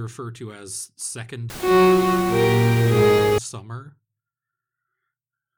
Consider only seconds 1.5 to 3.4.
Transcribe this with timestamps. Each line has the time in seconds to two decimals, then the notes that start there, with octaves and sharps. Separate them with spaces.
1.62 F#3 F4 F#4
2.28 A#2 G4 A#4
2.87 G#2 G#4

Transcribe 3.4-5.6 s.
summer.